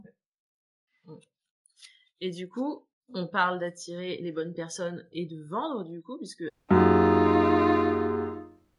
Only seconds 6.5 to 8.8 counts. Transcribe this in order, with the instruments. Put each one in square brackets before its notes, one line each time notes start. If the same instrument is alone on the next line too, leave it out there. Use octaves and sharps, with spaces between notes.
[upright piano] F#2 [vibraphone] A#3 G4 G#4 [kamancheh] D#4 F4